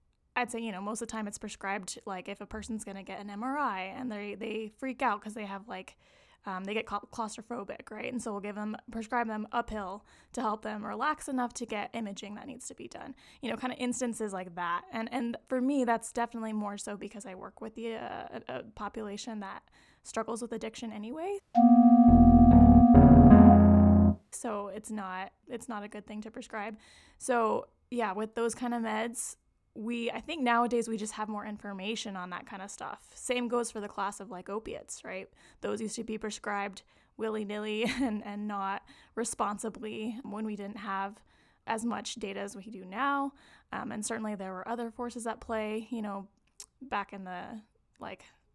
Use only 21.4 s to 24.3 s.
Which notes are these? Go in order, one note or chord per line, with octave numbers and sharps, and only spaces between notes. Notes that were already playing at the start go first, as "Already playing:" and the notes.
A#3 B3
E1
D1
D#1 E2 C#3
F2 G#3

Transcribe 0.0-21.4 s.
I'd say, you know, most of the time it's prescribed like if a person's going to get an MRI and they they freak out because they have like um, they get claustrophobic, right? And so we'll give them, prescribe them uphill to help them relax enough to get imaging that needs to be done. You know, kind of instances like that. And and for me, that's definitely more so because I work with the uh, a population that struggles with addiction anyway.